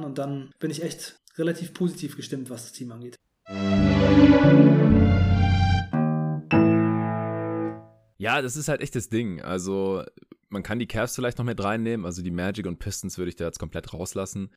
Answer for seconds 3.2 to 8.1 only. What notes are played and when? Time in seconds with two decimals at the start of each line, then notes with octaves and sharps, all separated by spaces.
3.44 G2 E5
3.78 D2 G2 C#4 D4 B4
4.43 D3 F3 A3
4.90 E1 F#2 D#3 F5
5.27 G5
5.93 D#2
6.51 A2 E3 E7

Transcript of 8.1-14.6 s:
Ja, das ist halt echt das Ding. Also man kann die Cavs vielleicht noch mit reinnehmen, also die Magic und Pistons würde ich da jetzt komplett rauslassen.